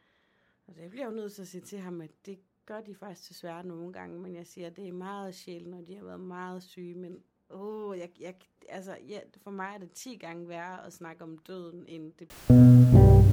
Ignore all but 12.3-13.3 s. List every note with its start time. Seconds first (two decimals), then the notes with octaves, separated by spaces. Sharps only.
12.50 B2
12.92 B1 G2 E3 G3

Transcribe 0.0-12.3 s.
Og det bliver jeg jo nødt til at sige til ham, at det gør de faktisk desværre nogle gange. Men jeg siger, at det er meget sjældent, når de har været meget syge. Men åh, jeg, jeg, altså, ja, for mig er det 10 gange værre at snakke om døden, end det